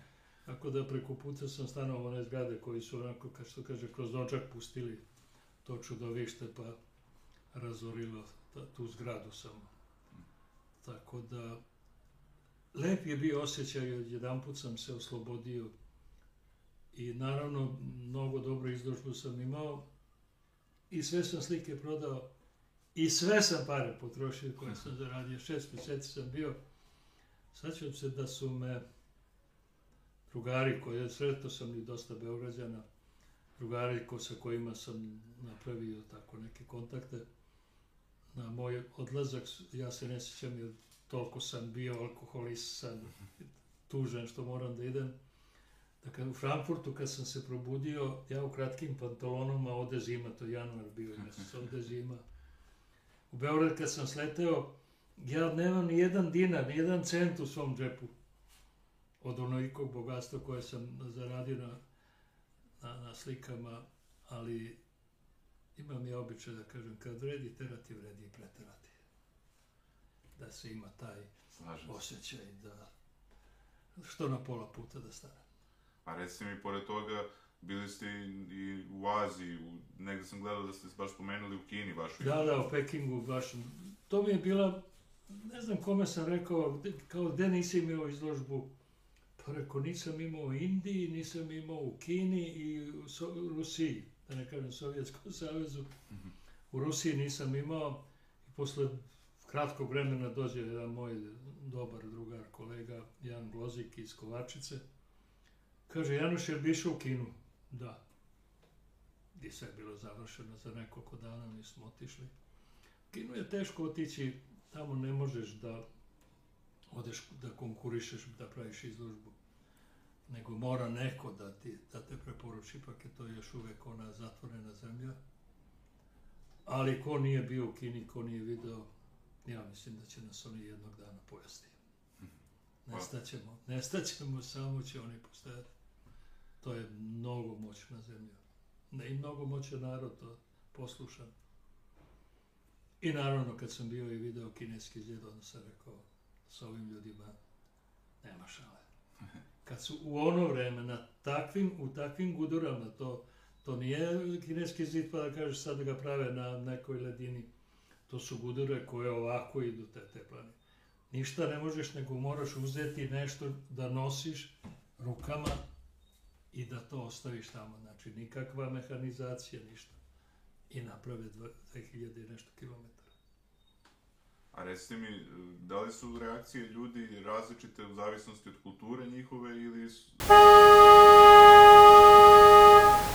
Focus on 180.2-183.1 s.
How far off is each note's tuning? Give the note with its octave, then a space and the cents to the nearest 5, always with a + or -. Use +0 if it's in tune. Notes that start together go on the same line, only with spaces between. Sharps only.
G#4 +0 D#5 -15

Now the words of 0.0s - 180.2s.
Tako da preko puta sam stanovao one zgrade koji su onako, kao što kaže, kroz noćak pustili to čudovište, pa razorilo ta, tu zgradu samo. Tako da, lep je bio osjećaj, jedan put sam se oslobodio i naravno mnogo dobro izložbu sam imao i sve sam slike prodao i sve sam pare potrošio koje sam zaradio, šest meseci sam bio. Saćam se da su me drugari koje, sretao sam i dosta Beograđana, drugari ko, sa kojima sam napravio tako neke kontakte. Na moj odlazak, ja se ne sjećam jer toliko sam bio alkoholisan, tužen što moram da idem. Dakle, u Frankfurtu kad sam se probudio, ja u kratkim pantalonama, ode zima, to januar bio mesec, ode zima. U Beograd kad sam sleteo, ja nemam ni jedan dinar, ni jedan cent u svom džepu od onolikog bogatstva koje sam zaradio na, na, na slikama, ali imam ja običaj da kažem, kad vredi terati, vredi i preterati. Da se ima taj Slažem osjećaj da što na pola puta da stane. A recite mi, pored toga, bili ste i, u Aziji, u, negde sam gledao da ste baš spomenuli u Kini vašu Da, da, u Pekingu baš. To mi je bila, ne znam kome sam rekao, kao gde nisi imao izložbu. Pa rekao, nisam imao u Indiji, nisam imao u Kini i u, so, u Rusiji, da ne kažem Sovjetskom savezu. U Rusiji nisam imao i posle kratkog vremena dođe jedan moj dobar drugar, kolega, Jan Glozik iz Kovačice. Kaže, Januš, jel bi išao u Kinu? Da. Gdje sve je bilo završeno za nekoliko dana, mi smo otišli. Kinu je teško otići, tamo ne možeš da odeš da konkurišeš, da praviš izložbu, nego mora neko da, ti, da te preporuči, ipak je to još uvek ona zatvorena zemlja. Ali ko nije bio u Kini, ko nije video, ja mislim da će nas oni jednog dana pojesti. Nestaćemo, nestaćemo, samo će oni postojati. To je mnogo moćna zemlja. Ne, I mnogo moćan narod, to poslušan. I naravno, kad sam bio i video kineski zid, onda sam rekao, sa ovim ljudima nema šale. Kad su u ono vreme na takvim, u takvim gudurama, to, to nije kineski zid pa da kažeš sad da ga prave na nekoj ledini, to su gudure koje ovako idu te, te planine. Ništa ne možeš, nego moraš uzeti nešto da nosiš rukama i da to ostaviš tamo. Znači, nikakva mehanizacija, ništa. I naprave dva- 2000 i nešto kilometara. A recite mi, da li su reakcije ljudi različite u zavisnosti od kulture njihove ili